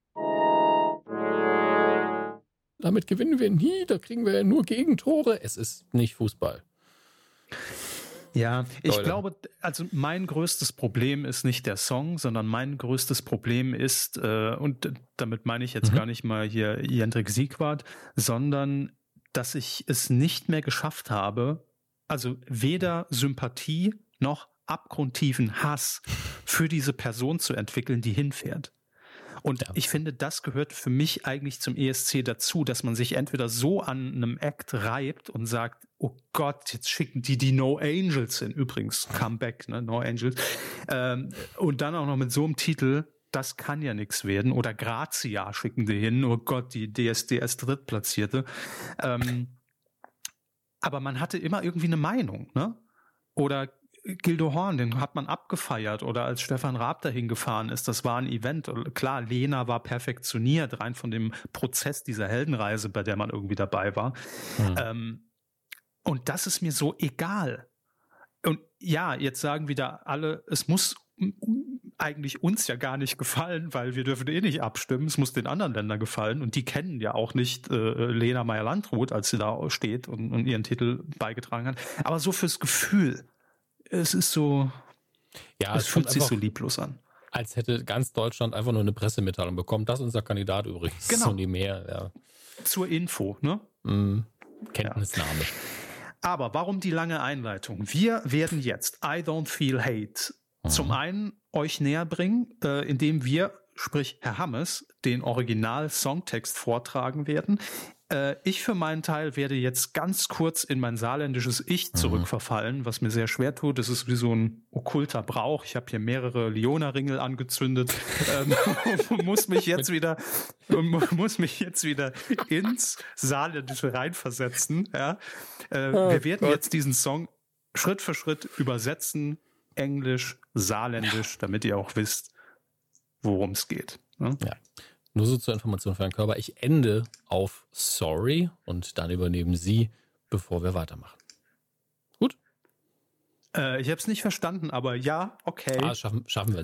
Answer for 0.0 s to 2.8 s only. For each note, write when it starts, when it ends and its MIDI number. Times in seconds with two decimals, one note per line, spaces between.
0.18 0.93 38
0.18 0.93 52
0.18 0.93 56
0.18 0.93 82
1.09 2.34 45
1.09 2.34 50
1.09 2.34 54
1.09 2.34 56